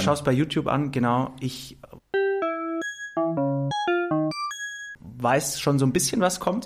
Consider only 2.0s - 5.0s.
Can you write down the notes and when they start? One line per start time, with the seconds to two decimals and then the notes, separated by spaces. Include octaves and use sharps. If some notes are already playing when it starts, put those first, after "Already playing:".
2.14 G4
2.42 E4
2.82 G#6
3.17 E3
3.37 C#3
3.71 G#5
3.88 F4
4.11 D#3
4.31 D6
4.51 G#6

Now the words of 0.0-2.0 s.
schaust bei YouTube an. Genau, ich